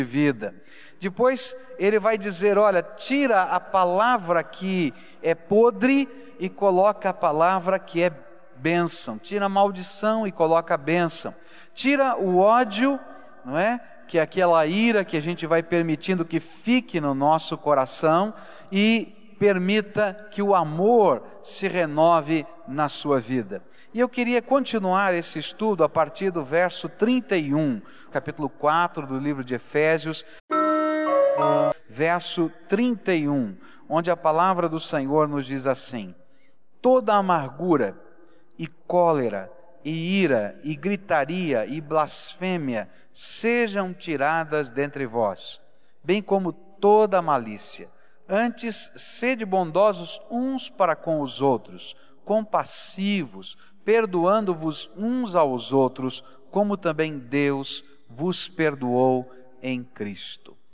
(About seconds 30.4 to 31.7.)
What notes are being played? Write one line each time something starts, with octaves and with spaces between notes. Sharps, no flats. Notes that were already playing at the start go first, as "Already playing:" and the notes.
D#4 F#4 E6
C#5 D5 F5 C#6
D3 D#5 A#5 D#6